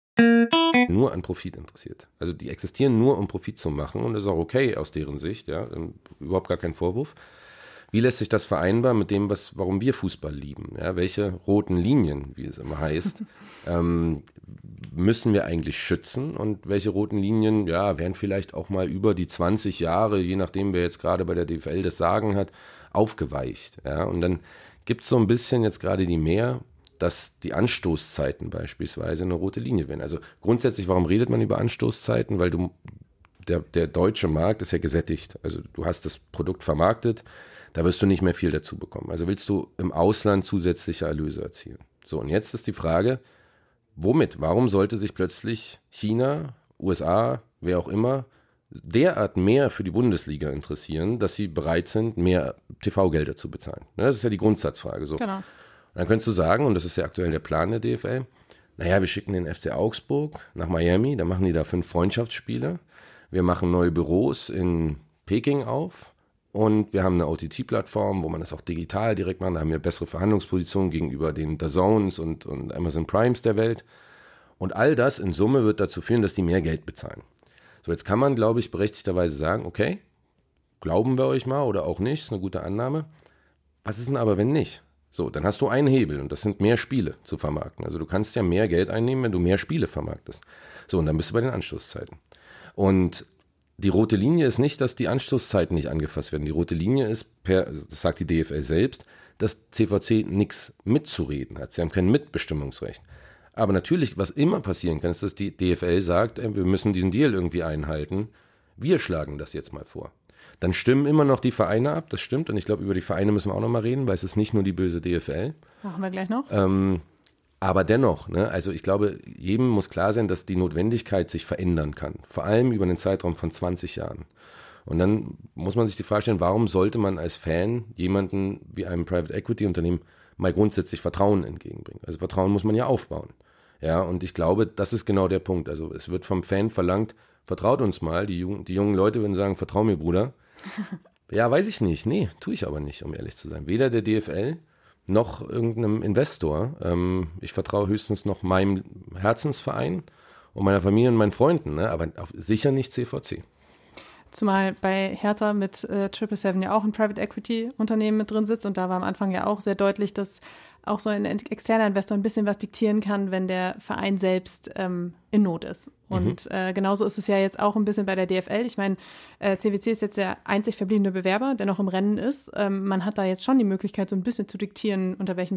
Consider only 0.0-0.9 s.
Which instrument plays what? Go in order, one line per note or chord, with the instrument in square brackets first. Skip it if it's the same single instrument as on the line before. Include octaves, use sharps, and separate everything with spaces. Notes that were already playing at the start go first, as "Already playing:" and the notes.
[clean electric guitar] A#3
E4
B3